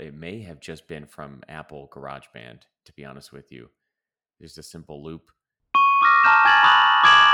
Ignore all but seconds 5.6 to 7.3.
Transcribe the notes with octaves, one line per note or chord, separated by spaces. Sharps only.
C#6 D#7
C#6 D6 E6 F6 A#6
A5 A#5 F6 G6 E7
G#5 G#6 A6 F#7
B5 C#6 D#6 F#6 F7 F#7
D6 D#6 G#6 D7 E7 F#7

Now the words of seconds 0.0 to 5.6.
It may have just been from Apple GarageBand, to be honest with you. Just a simple loop